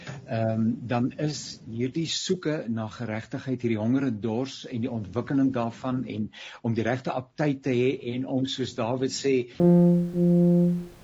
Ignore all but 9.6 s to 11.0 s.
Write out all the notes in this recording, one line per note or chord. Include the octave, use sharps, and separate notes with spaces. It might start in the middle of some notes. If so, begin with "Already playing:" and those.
Already playing: F3
F3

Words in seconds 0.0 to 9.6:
ehm um, dan is hierdie soeke na geregtigheid, hierdie honger en dors en die ontwikkeling daarvan en om die regte aptyd te hê en om soos Dawid sê,